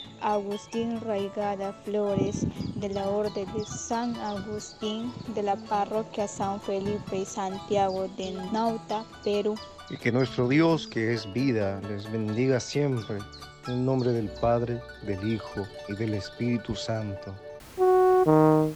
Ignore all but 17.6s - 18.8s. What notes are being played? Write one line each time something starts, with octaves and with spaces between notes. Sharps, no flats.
F#4
D#3